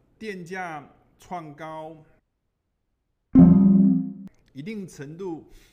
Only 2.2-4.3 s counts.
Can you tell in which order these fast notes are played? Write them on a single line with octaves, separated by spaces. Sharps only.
C4 F3 G3